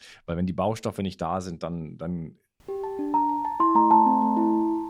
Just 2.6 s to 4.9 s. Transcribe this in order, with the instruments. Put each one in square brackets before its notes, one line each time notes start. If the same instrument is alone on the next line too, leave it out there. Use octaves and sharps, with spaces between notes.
[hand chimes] G4
A5
D4
[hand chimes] A5 [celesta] A#5
[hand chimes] A5
A5
[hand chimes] E4 [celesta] C6
[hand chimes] A3 [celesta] A#5
[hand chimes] A3 [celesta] A5
[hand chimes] C4
A3
E4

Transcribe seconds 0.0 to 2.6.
Weil wenn die Baustoffe nicht da sind, dann, dann